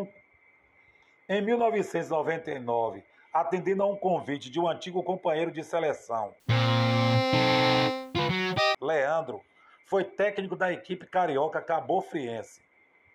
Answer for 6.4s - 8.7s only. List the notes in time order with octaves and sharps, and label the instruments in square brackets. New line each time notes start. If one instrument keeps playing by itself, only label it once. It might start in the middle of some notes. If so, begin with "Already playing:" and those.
[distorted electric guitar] A#2 [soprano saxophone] C4
[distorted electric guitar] D#4 A4
F4 B4
F#3
[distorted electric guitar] G4 [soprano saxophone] D#5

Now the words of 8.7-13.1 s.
Leandro, foi técnico da equipe carioca Cabo Friense.